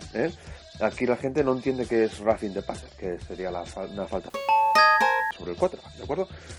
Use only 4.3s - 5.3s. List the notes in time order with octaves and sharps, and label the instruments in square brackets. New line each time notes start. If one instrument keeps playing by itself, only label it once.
[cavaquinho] C#5
[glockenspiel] A5
[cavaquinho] D#5 [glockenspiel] G#6 A#6
[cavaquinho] A#4 C5 G#5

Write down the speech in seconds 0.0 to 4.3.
¿eh? Aquí la gente no entiende que es roughing de passer, que sería la una falta